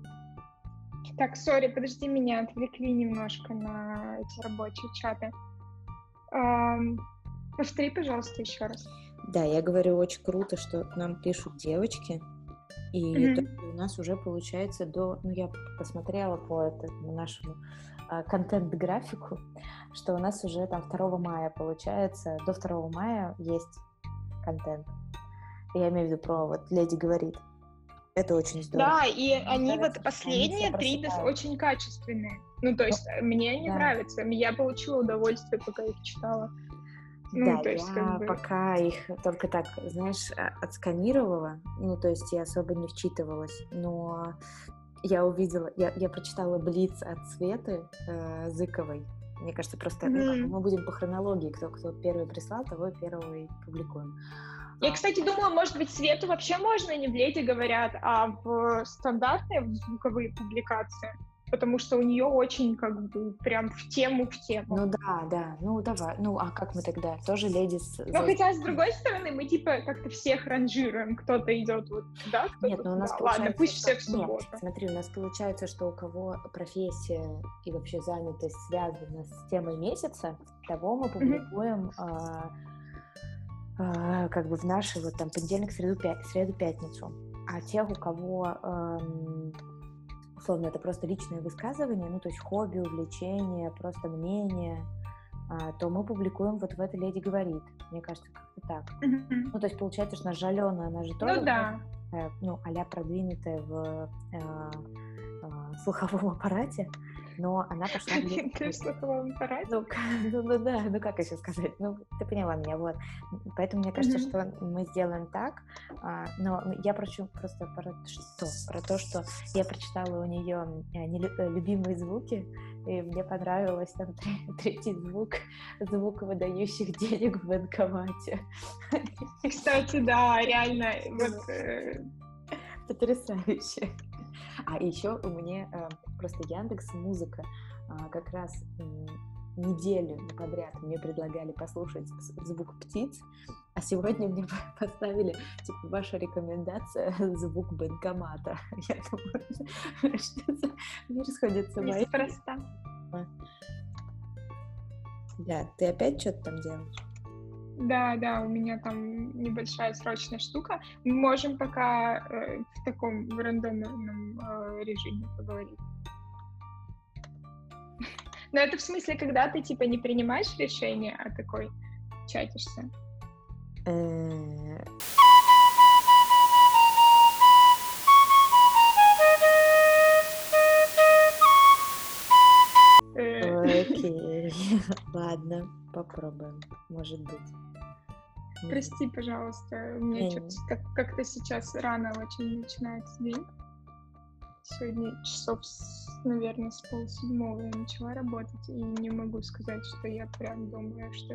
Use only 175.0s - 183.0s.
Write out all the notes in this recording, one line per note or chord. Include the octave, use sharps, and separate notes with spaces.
C#6
B5
B5
B5
B5
B5
B5
A#5
A#5
B5
C#6
C#6
B5
A#5
G#5
D#5
D#5
D#5
D#5
D#6
C#6
B5
B5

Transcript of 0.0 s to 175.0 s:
Так, сори, подожди, меня отвлекли немножко на эти рабочие чаты. Эм, повтори, пожалуйста, еще раз. Да, я говорю, очень круто, что нам пишут девочки, и mm-hmm. у нас уже получается до, ну я посмотрела по этому нашему а, контент-графику, что у нас уже там 2 мая получается, до 2 мая есть контент. Я имею в виду про вот Леди говорит. Это очень здорово. Да, и мне они нравится, вот последние три очень качественные. Ну, то есть ну, мне они да. нравятся. Я получила удовольствие, пока их читала. Ну, да, то есть, я как бы... пока их только так, знаешь, а, отсканировала, ну, то есть я особо не вчитывалась, но я увидела, я, я прочитала Блиц от Светы э, Зыковой. Мне кажется, просто mm-hmm. мы будем по хронологии, кто, кто первый прислал, того первого и публикуем. Я, кстати, думаю, может быть, свету вообще можно не в леди говорят, а в стандартные в звуковые публикации. потому что у нее очень как бы прям в тему, в тему. Ну да, да, ну давай, ну а как мы тогда? Тоже леди с... Ну хотя, с другой стороны, мы типа как-то всех ранжируем, кто-то идет вот туда, кто-то Нет, ну у нас Ладно, пусть все в субботу. Нет, смотри, у нас получается, что у кого профессия и вообще занятость связана с темой месяца, того мы публикуем mm-hmm. а, а, как бы в наши вот там понедельник, среду, пя- среду, пятницу. А тех, у кого эм, условно, это просто личное высказывание, ну, то есть хобби, увлечение, просто мнение, а, то мы публикуем вот в этой «Леди говорит». Мне кажется, как-то так. Mm-hmm. Ну, то есть получается, что наша Алена, она же тоже... Ну, да. Э, ну, а продвинутая в э, э, слуховом аппарате, но она пошла... Ты в слуховом аппарате? Ну, ну, ну, да, ну как еще сказать? Ну, ты поняла меня, вот. Поэтому мне кажется, что мы сделаем так, а, но я прочу просто про что? Про то, что я прочитала у нее э, любимые звуки, и мне понравилось там третий звук, звук выдающих денег в банкомате. Кстати, да, реально, вот... Э, Потрясающе. А еще у меня э, просто Яндекс Музыка э, как раз неделю подряд мне предлагали послушать звук птиц, а сегодня мне поставили, типа, ваша рекомендация звук банкомата. Я думаю, что за мир сходит с ума. Просто. Да, ты опять что-то там делаешь? Да, да, у меня там небольшая срочная штука. Мы можем пока э, в таком в рандомном э, режиме поговорить. Но это в смысле, когда ты типа не принимаешь решение, а такой чатишься. Э,